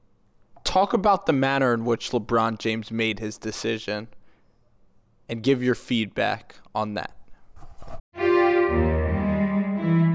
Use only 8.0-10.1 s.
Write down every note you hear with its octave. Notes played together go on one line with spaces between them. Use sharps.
F4 G4 D5
D#2
G3 G#3
E3 E4